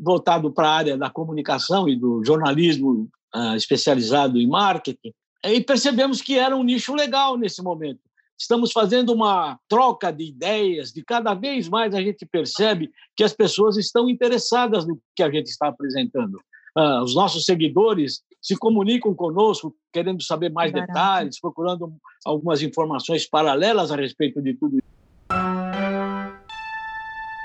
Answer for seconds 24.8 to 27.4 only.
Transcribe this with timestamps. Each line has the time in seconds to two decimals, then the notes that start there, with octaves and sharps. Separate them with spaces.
25.30 F#3 E6
25.73 G3 B4 G5
26.49 A5